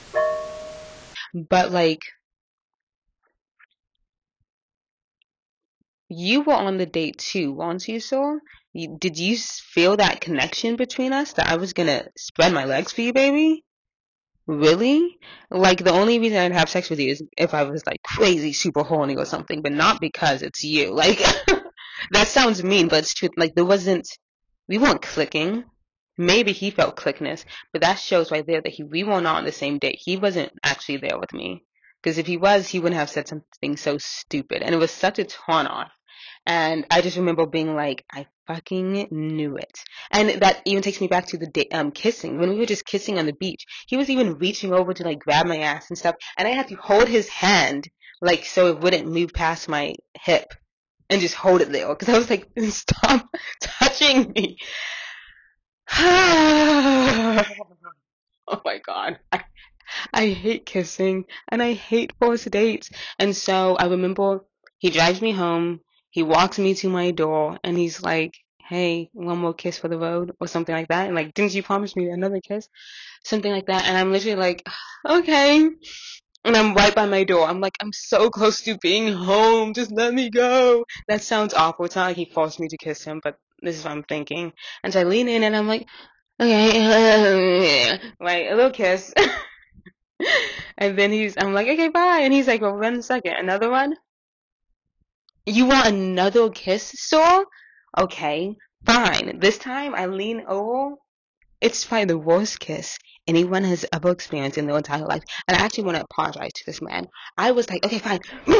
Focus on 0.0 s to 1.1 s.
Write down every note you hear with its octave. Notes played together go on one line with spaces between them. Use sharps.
G4 A#4 D#5 E5 C6 C#6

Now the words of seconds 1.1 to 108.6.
But like, you were on the date too, weren't you, so? You, did you feel that connection between us that I was gonna spread my legs for you, baby? Really? Like the only reason I'd have sex with you is if I was like crazy, super horny or something, but not because it's you. Like that sounds mean, but it's true. Like there wasn't, we weren't clicking. Maybe he felt clickness, but that shows right there that he we were not on the same date. He wasn't actually there with me. Because if he was, he wouldn't have said something so stupid. And it was such a turn off. And I just remember being like, I fucking knew it. And that even takes me back to the day, um, kissing. When we were just kissing on the beach, he was even reaching over to like grab my ass and stuff. And I had to hold his hand, like, so it wouldn't move past my hip and just hold it there. Cause I was like, stop touching me. oh my god. I, I hate kissing and I hate forced dates. And so I remember he drives me home he walks me to my door and he's like, hey, one more kiss for the road or something like that. And like, didn't you promise me another kiss? Something like that. And I'm literally like, okay. And I'm right by my door. I'm like, I'm so close to being home. Just let me go. That sounds awful. It's not like he forced me to kiss him, but this is what I'm thinking. And so I lean in and I'm like, okay, like a little kiss. and then he's, I'm like, okay, bye. And he's like, well, one second. Another one? You want another kiss, sir? Okay, fine. This time I lean over. It's probably the worst kiss anyone has ever experienced in their entire life. And I actually want to apologize to this man. I was like, okay, fine.